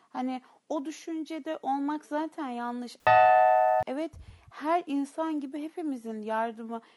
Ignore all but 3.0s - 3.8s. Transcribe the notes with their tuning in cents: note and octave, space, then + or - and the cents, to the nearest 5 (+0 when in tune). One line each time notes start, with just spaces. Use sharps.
D#5 +25 F#5 +0 A5 +0